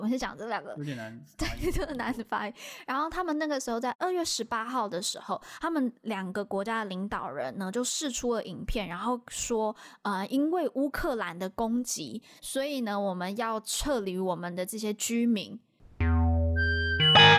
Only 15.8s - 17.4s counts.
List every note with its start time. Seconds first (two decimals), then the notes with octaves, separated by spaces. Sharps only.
16.00 E2
16.56 G6
17.00 D#3 F#7
17.17 A#4 G#5